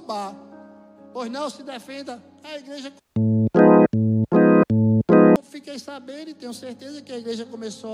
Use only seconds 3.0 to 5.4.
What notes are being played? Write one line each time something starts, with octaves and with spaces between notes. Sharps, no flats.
A2
F3 G#3 B3 D#4
A2
F3 G#3 B3 D#4
A2
F3 G#3 B3 D#4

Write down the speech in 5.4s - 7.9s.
fiquei sabendo e tenho certeza que a igreja começou